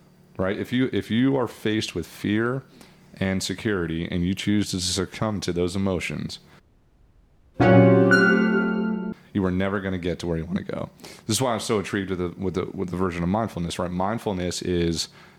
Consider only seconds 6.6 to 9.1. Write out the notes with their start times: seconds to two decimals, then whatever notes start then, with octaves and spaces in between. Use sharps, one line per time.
7.60 A#2 F#3 C4 C#4 F4 G4 F#5
8.11 A3 F6 F#6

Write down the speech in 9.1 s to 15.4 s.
you are never going to get to where you want to go. This is why I'm so intrigued with the with the with the version of mindfulness, right? Mindfulness is